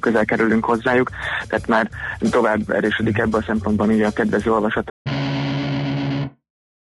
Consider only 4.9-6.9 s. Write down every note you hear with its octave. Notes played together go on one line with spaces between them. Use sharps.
D2 C#3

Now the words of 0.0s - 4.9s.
közel kerülünk hozzájuk, tehát már tovább erősödik ebből a szempontból ugye a kedvező olvasat